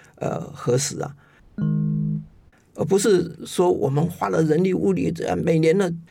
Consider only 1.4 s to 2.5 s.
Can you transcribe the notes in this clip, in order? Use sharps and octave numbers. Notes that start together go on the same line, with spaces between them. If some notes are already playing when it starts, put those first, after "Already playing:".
D#3 G#3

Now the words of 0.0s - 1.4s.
呃核实啊，